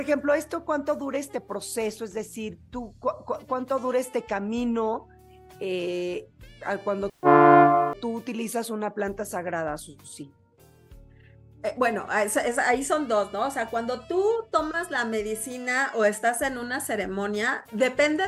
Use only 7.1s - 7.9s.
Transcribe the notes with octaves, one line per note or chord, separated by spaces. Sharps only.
D3 F4